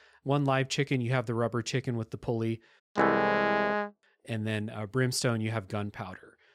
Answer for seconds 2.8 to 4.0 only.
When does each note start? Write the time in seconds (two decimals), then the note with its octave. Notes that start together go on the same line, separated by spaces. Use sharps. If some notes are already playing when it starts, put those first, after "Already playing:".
2.98 C2 E3 G#3 A3